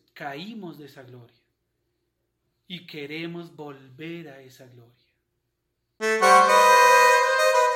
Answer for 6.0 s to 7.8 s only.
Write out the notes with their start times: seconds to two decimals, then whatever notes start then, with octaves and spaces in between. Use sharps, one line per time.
6.01 A3
6.22 G3 C5 F#5 C#6
6.48 B4 D#5
7.38 D#5
7.53 B4 D#5